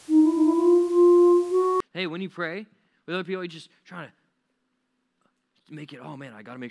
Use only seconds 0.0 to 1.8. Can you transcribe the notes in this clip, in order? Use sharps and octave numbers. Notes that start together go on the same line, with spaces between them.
D#4
E4
D#4
E4
F4
F4
F#4